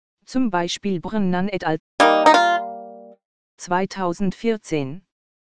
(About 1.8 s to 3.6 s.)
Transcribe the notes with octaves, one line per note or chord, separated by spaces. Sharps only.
G3 A#3 D#4
D#4
F4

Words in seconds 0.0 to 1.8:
zum Beispiel Brennan et al.